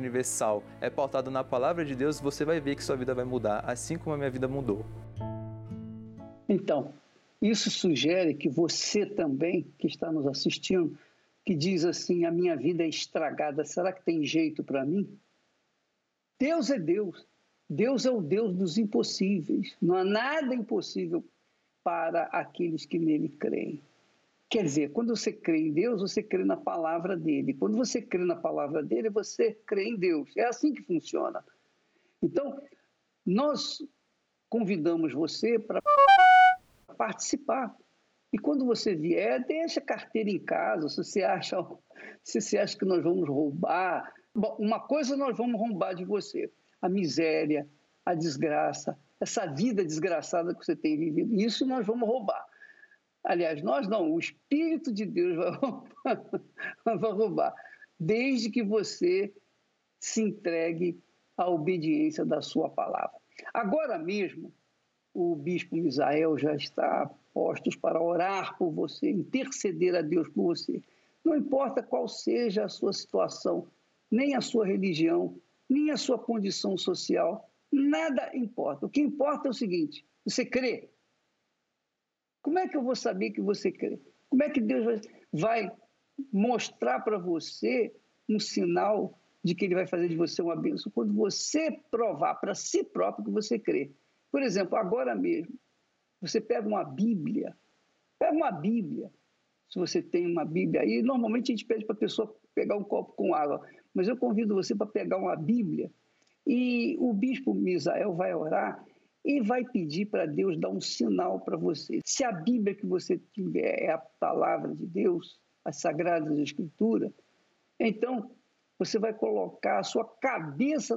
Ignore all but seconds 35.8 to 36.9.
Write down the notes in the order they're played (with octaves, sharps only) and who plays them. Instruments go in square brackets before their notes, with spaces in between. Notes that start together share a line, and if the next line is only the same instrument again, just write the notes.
[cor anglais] D5
C#5
G5
F#5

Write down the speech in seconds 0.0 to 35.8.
Universal é pautado na palavra de Deus, você vai ver que sua vida vai mudar, assim como a minha vida mudou. Então, isso sugere que você também, que está nos assistindo, que diz assim: a minha vida é estragada, será que tem jeito para mim? Deus é Deus. Deus é o Deus dos impossíveis. Não há nada impossível para aqueles que nele creem. Quer dizer, quando você crê em Deus, você crê na palavra dele. Quando você crê na palavra dele, você crê em Deus. É assim que funciona. Então, nós convidamos você para